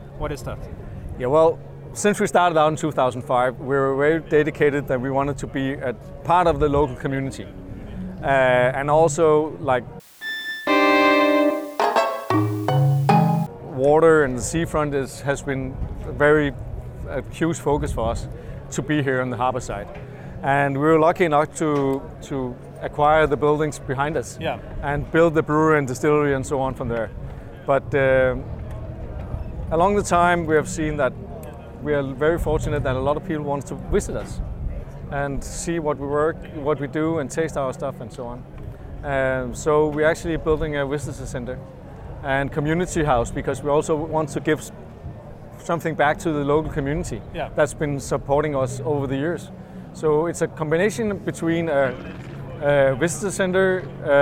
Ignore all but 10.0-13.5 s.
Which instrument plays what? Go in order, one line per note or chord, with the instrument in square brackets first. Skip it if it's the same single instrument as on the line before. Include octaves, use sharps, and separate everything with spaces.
[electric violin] A6
[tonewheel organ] D4 D#4 D5 [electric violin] G4 C5
[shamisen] G#3 A#3 G#4
C5 C#5 E5
[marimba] A2 D#4 [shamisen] F#4
[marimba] C#3 [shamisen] F#5
[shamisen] D3 G#4 G#5 [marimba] E3 G#3